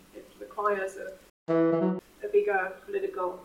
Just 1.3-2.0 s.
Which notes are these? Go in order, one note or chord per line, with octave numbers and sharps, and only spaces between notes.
E3
E3
F#3